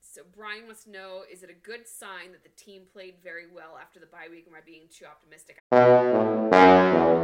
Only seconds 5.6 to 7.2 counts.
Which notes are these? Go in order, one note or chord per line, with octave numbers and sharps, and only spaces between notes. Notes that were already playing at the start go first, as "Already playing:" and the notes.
B2
A2
F#2
E2